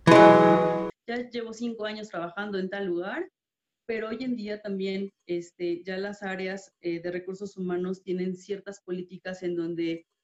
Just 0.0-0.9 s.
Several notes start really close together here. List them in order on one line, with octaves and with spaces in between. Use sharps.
E3 G#3 F#3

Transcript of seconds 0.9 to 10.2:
ya llevo cinco años trabajando en tal lugar pero hoy en día también este, ya las áreas eh, de recursos humanos tienen ciertas políticas en donde